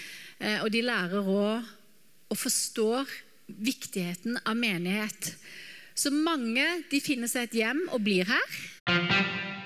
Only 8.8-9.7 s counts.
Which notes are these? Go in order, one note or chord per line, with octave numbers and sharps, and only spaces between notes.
F3
G3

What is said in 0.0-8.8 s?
Eh, og de lærer òg og forstår viktigheten av menighet. Så mange de finner seg et hjem og blir her.